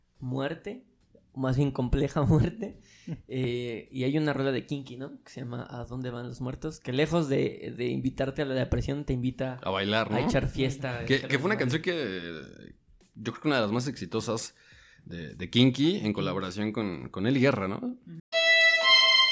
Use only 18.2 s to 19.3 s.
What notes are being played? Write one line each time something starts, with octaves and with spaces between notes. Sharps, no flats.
E5
C6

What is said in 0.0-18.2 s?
muerte. O más bien compleja muerte. Eh, y hay una rola de Kinky, ¿no? Que se llama ¿A dónde van los muertos? Que lejos de, de invitarte a la depresión, te invita A bailar, ¿no? a echar fiesta. Que, fue una canción que yo creo que una de las más exitosas de, de Kinky en colaboración con, con Eli Guerra, ¿no?